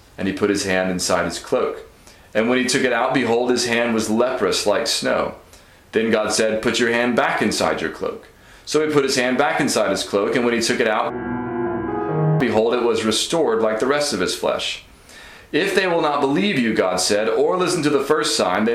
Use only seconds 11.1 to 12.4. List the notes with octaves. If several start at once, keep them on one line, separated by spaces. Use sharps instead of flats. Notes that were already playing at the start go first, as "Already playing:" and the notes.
Already playing: C2 B2 F4
B3
F4
C2
G#4
D#3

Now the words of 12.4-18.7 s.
behold, it was restored like the rest of his flesh. If they will not believe you, God said, or listen to the first sign, they